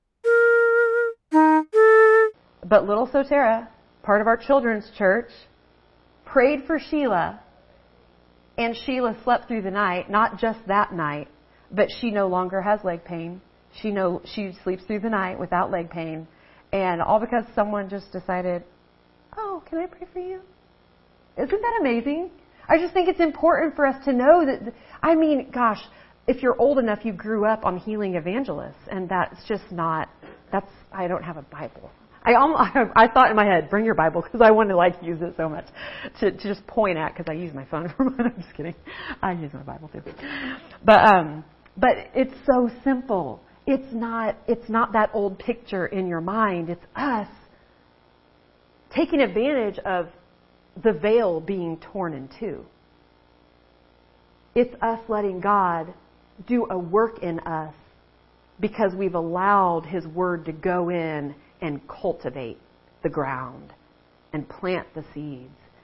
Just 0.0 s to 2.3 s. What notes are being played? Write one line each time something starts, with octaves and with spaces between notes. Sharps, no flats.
A#4
D#4
A4